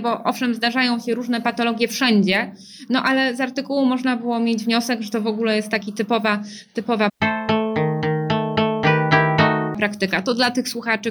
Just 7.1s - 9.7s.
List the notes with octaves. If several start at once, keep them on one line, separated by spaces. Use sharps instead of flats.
A3 A4 C5
A3
D#3
D#3
A3
A3
D#3 G4 B4
D#3 E4 G4
A3 D#4 F#4